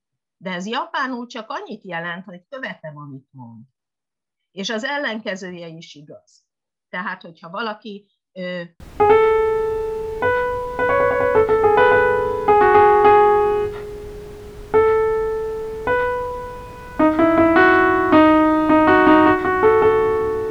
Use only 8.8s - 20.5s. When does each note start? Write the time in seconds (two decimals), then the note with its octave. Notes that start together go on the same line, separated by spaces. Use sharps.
9.00 G#4
9.10 A4
10.22 B4
10.79 B4
10.89 C#5
11.00 B4
11.11 C#5
11.20 B4
11.35 A4
11.49 A4
11.63 G#4
11.77 B4
11.92 B4
12.48 G#4
12.61 F#4
12.74 G#4
13.04 G#4
14.74 A4
15.87 B4
16.99 D#4
17.19 E4
17.38 E4
17.56 F#4
18.12 D#4
18.69 D#4
18.87 F#4
19.07 D#4
19.26 F#4
19.45 F#4
19.63 A4
19.82 A4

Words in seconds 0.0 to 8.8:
De ez japánul csak annyit jelent, hogy követem, amit mond. És az ellenkezője is igaz. Tehát, hogyha valaki ö,